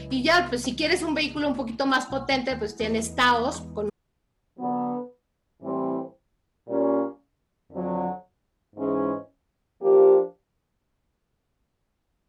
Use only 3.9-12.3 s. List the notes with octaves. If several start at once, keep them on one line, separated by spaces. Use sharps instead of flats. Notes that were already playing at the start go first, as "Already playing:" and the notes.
D3 F#3 B3
A2 E3 G3 C4
A#2 G3 A#3 C#4
F2 D3 F#3
G#2 E3 G#3 C#4
F3 A#3 D4 G4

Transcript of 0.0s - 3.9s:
Y ya, pues si quieres un vehículo un poquito más potente, pues tienes Taos con